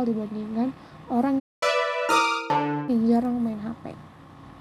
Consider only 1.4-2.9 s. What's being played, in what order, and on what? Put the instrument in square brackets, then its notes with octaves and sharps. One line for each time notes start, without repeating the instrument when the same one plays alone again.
[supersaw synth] B4 D5 E5
[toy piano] E4 A#4 C5 [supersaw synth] D6 D#6 F6
[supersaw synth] D3 [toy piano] C5 A5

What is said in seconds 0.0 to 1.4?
dibandingkan orang